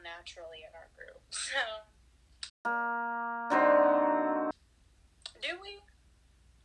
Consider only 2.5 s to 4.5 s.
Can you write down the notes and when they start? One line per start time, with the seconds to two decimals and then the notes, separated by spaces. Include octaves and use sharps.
2.65 A#3
3.50 D3 F#3 C4 D#4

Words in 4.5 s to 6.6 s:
do we?